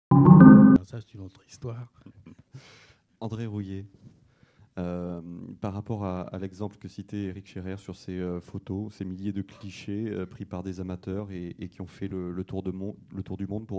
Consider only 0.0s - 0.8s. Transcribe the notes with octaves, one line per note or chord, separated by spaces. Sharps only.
C#3 F3
D#3 F#3
G#3 C4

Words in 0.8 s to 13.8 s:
Hein, ça, c'est une autre histoire. André Rouillet. Euh, par rapport à, l'exemple que citait Eric Scherer sur ces euh, photos, ces milliers de clichés euh, pris par des amateurs et, qui ont fait le, tour du monde, pour